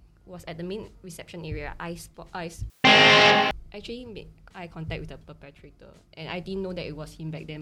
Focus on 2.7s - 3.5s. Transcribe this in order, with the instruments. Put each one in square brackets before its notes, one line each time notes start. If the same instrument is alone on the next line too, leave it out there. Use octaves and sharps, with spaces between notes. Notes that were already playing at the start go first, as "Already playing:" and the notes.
[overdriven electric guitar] G#3 C4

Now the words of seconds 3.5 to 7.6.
actually made eye contact with the perpetrator, and I didn't know that it was him back then.